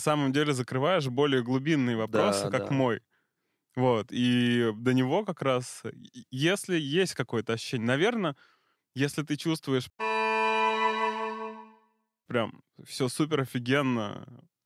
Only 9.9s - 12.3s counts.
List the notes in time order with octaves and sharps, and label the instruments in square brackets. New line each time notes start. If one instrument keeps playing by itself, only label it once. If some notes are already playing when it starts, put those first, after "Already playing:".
[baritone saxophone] A3 [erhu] B5